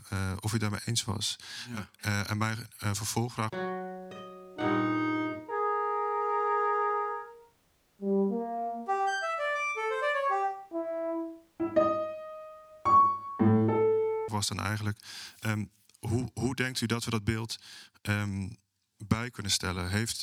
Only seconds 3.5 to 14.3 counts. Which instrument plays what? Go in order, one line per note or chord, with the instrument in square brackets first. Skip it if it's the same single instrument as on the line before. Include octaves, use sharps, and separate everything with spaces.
[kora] F#3 F#4
D#5
[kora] G2 A#2 F#5 [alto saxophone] D#4
[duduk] G#4 [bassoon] A#4
[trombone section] G3
A#3
[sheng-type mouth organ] G4
G6
E5
D5
D6
A4
C5
D5
C#5
G4
[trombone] E4
[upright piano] E4
D#5
C#6
A2
A4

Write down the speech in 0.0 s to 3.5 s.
of u daarmee eens was. Ja. en mijn vervolgvraag